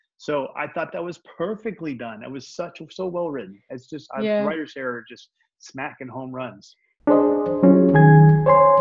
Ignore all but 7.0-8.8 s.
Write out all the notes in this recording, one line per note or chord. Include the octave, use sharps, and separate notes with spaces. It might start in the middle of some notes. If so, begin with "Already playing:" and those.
D4 G#4 C5 D#5
F#3 C#4 E4 F4 G#4
C2 D#3 G#4 G#5 G#6
C5 C#5 G#5 C6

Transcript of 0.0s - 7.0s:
So I thought that was perfectly done. It was such so well written. It's just yeah. writers here are just smacking home runs.